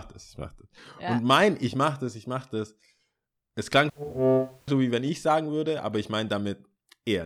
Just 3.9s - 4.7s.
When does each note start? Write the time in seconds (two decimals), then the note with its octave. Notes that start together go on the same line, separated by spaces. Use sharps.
3.98 D3
4.05 E2
4.12 C3